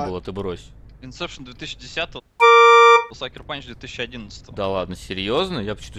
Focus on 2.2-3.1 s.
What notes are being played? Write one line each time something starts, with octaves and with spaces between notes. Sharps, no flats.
A#4 D6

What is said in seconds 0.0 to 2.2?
А- было, ты брось. Inception 2010-го,